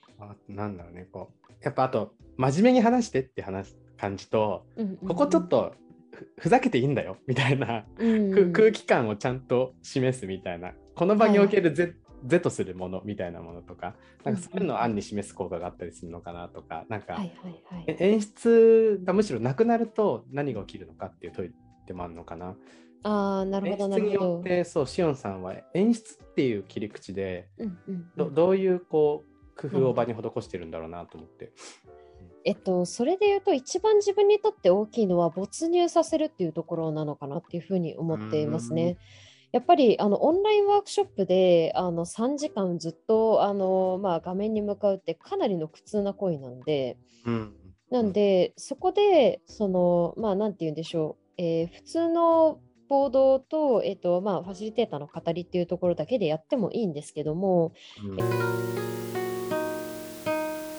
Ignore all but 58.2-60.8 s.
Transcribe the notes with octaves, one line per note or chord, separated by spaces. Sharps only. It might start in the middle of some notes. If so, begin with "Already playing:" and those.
Already playing: A#2 F#3
B4
A#4
G#4
F#4
D#4
D#4